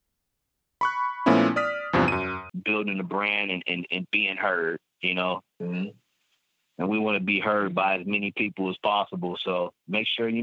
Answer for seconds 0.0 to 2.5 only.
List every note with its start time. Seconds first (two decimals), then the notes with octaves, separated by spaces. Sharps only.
0.81 B5 C#6 F#6
1.26 A#2 F3 A3 B3 C#4 E4
1.56 D5 D#6 F6 B6
1.93 E2 G2 C3 F3
2.08 F#2 D#7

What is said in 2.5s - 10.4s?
building a brand and and, and being heard. You know. Mhm. And we want to be heard by as many people as possible. So make sure you